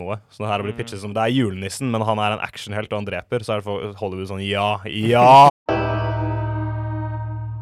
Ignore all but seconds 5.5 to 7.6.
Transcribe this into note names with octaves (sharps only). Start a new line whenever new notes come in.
C#2 A2 D#4 E4 G4 B4 C#6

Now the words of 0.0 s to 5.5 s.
noe. Så den her har blitt pitchet som det er julenissen, men han er en actionhelt og han dreper. Så er det for Hollywood sånn ja, ja!